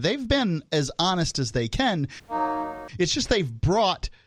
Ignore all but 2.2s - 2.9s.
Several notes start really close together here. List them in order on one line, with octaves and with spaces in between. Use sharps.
A#3 D#4 F#3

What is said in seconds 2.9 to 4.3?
It's just they've brought